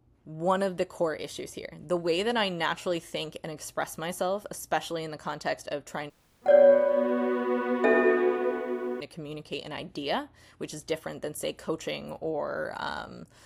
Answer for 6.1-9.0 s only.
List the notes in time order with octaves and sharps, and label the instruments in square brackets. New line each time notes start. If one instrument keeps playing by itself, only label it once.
[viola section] B3 F#4 [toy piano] C#5 D5 F#5
[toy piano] D4 A4 E5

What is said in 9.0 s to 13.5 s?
to communicate an idea, which is different than, say, coaching or um,